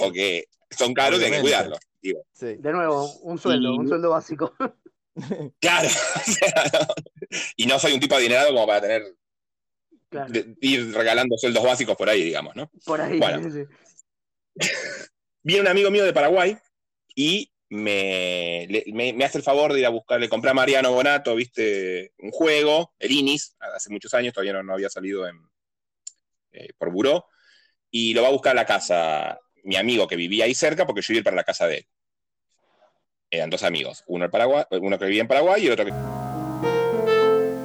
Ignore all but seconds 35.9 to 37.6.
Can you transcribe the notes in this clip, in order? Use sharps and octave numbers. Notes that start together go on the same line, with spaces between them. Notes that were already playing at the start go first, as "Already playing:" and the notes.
Already playing: C2 C3 G#3
C3
D#3
F3 A#4
A3
A4
C4